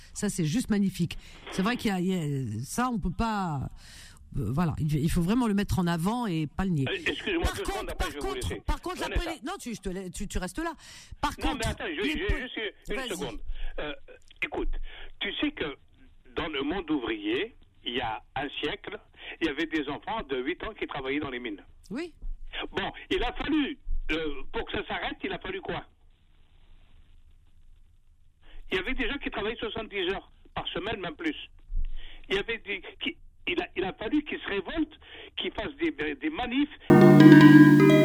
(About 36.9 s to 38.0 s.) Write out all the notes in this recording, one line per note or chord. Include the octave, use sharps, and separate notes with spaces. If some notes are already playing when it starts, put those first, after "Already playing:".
Already playing: D3 G3 A#3 D4 F4
F4
D#4
D4
D#4
G4
D#5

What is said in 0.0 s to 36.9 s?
Ça, c'est juste magnifique. C'est vrai qu'il y a, il y a- ça, on peut pas. euh, voilà, il faut vraiment le mettre en avant et pas le nier. Euh, Excusez-moi Par contre, après par je vais vous contre, laisser. par contre. Non, tu, je te tu, tu restes là. Par Non, contre, mais attends, je- les je- po- juste une seconde. Euh, écoute, tu sais que dans le monde ouvrier, il y a un siècle, il y avait des enfants de 8 ans qui travaillaient dans les mines. Oui. Bon, il a fallu, euh, pour que ça s'arrête, il a fallu quoi? Il y avait des gens qui travaillaient 70 heures par semaine, même plus. Il y avait des... Qui, il, a, il a fallu qu'ils se révoltent, qu'ils fassent des, des manifs,